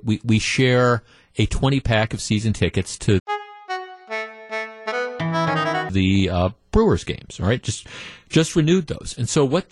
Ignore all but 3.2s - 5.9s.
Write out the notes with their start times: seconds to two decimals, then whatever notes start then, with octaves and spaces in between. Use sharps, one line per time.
3.28 G#4
3.69 F#4
4.10 A3
4.51 A3
4.87 A3
4.92 B3
5.20 E3
5.33 E4
5.46 D#3 C#4
5.55 D#4
5.65 E4
5.74 F#4